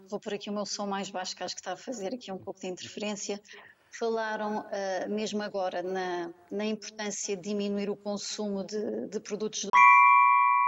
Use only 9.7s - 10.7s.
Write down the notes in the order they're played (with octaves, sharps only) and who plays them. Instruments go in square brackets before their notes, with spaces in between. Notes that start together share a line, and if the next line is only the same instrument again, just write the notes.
[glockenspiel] B5 C#6 B6 C7 D7